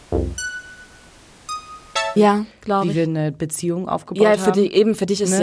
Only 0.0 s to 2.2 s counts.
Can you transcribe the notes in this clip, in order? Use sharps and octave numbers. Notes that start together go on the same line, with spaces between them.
C2 F2
F#6
D#6
C#5 E5 A5 E6 A6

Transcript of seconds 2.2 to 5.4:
Ja, Wie ich. wir eine Beziehung aufgebaut Ja, haben. für die, eben für dich ist es Ne?